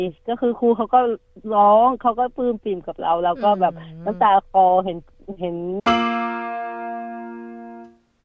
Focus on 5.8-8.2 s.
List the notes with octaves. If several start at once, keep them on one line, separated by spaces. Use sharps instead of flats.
A#3 F4 D6 E6 C7 F#7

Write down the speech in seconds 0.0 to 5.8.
ก็คือครูเขาก็ร้องเขาก็ปลื้มปิ่มกับเรา เราก็แบบน้ำตาคอเห็นเห็น